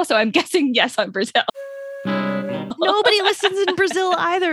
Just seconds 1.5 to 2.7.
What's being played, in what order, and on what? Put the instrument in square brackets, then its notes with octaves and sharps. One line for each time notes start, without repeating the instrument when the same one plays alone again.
[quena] C#5
[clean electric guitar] C2 G#3 E4 [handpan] G3 D4
[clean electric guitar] B2 D#3